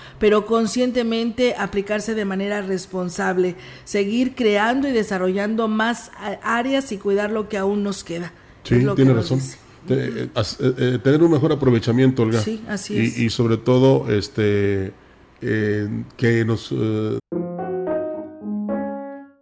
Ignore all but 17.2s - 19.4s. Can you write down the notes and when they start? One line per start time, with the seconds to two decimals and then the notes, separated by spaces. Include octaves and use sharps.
17.32 F3
17.58 F#4
17.87 D#4
18.14 D#4
18.41 G#3
18.69 C#4